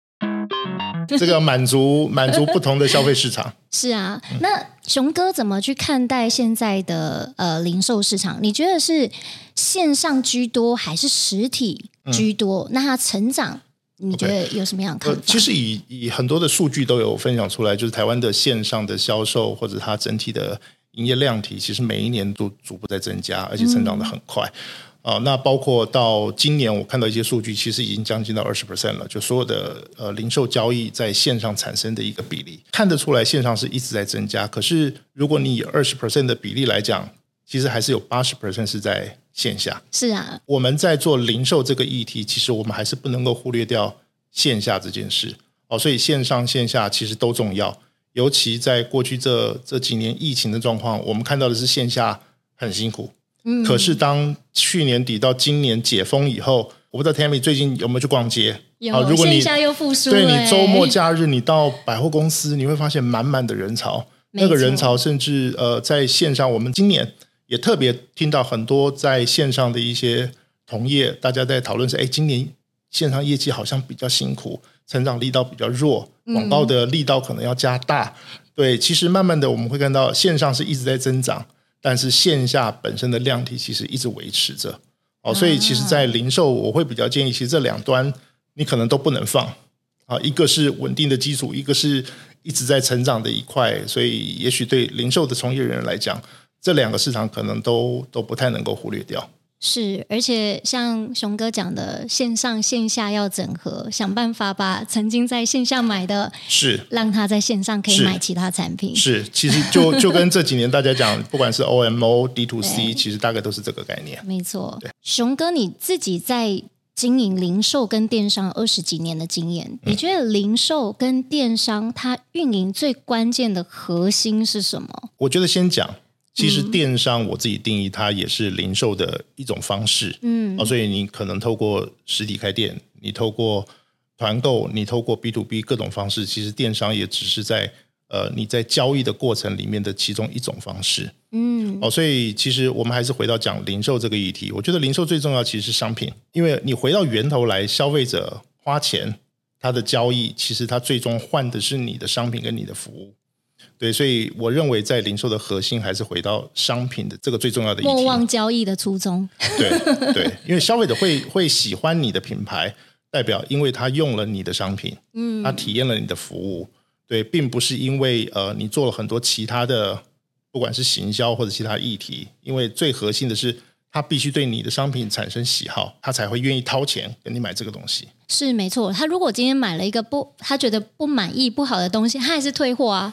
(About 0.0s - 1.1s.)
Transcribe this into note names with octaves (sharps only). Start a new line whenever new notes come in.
G#3 E4
G4 C6
C#2 F#3
G2 A#5
E3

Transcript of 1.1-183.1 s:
这个满足 满足不同的消费市场。是啊，那熊哥怎么去看待现在的呃零售市场？你觉得是线上居多还是实体居多？嗯、那它成长，你觉得有什么样的看法？呃、其实以以很多的数据都有分享出来，就是台湾的线上的销售或者它整体的营业量体，其实每一年都逐步在增加，而且成长的很快。嗯啊，那包括到今年，我看到一些数据，其实已经将近到二十 percent 了。就所有的呃零售交易在线上产生的一个比例，看得出来线上是一直在增加。可是如果你以二十 percent 的比例来讲，其实还是有八十 percent 是在线下。是啊，我们在做零售这个议题，其实我们还是不能够忽略掉线下这件事。哦，所以线上线下其实都重要。尤其在过去这这几年疫情的状况，我们看到的是线下很辛苦。嗯，可是当去年底到今年解封以后，我不知道 Tammy 最近有没有去逛街？有，啊、如果你线下又复苏，对你周末假日你到百货公司，你会发现满满的人潮。那个人潮甚至呃，在线上，我们今年也特别听到很多在线上的一些同业，大家在讨论说，哎，今年线上业绩好像比较辛苦，成长力道比较弱，广告的力道可能要加大。嗯、对，其实慢慢的我们会看到线上是一直在增长。但是线下本身的量体其实一直维持着。哦，所以其实，在零售我会比较建议，其实这两端你可能都不能放。啊，一个是稳定的基础，一个是一直在成长的一块，所以也许对零售的从业人员来讲，这两个市场可能都都不太能够忽略掉。是，而且像熊哥讲的，线上线下要整合，想办法把曾经在线下买的，是让他在线上可以买其他产品。是，是其实就 就跟这几年大家讲，不管是 OMO、D to C，其实大概都是这个概念。没错。对，熊哥你自己在经营零售跟电商二十几年的经验，嗯，你觉得零售跟电商它运营最关键的核心是什么？我觉得先讲。其实电商我自己定义它也是零售的一种方式，嗯，哦，所以你可能透过实体开店，你透过 团购，你透过 B to B 各种方式，其实电商也只是在 呃你在交易的过程里面的其中一种方式，嗯，哦，所以其实我们还是回到讲零售这个议题，我觉得零售最重要其实是商品，因为你回到源头来，消费者花钱，他的交易其实他最终换的是你的商品跟你的服务。对，所以我认为在零售的核心还是回到商品的这个最重要的。莫忘交易的初衷。对对，因为消费者会会喜欢你的品牌，代表因为他用了你的商品，嗯，他体验了你的服务，对，并不是因为呃你做了很多其他的，不管是行销或者其他议题，因为最核心的是。他必须对你的商品产生喜好，他才会愿意掏钱给你买这个东西。是没错，他如果今天买了一个不，他觉得不满意、不好的东西，他还是退货啊。